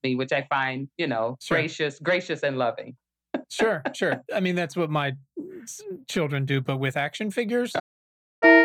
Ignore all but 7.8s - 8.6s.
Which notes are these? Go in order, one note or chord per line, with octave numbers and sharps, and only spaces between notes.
E4 A#4 E5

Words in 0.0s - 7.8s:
me, which I find, you know, sure. gracious, gracious and loving. sure, sure. I mean, that's what my children do, but with action figures.